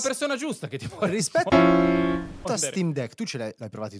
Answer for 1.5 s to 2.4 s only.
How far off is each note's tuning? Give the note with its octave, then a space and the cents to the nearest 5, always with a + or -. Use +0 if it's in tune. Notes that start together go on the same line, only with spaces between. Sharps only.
F3 +0 C#4 +0 E4 +0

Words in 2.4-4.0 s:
a rispondere. Steam Deck, tu ce l'hai, l'hai provati